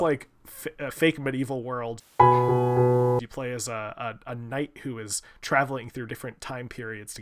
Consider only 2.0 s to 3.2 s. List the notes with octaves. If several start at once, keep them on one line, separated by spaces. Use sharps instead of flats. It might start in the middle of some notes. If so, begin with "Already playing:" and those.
B2 G#5 B5
B2
B2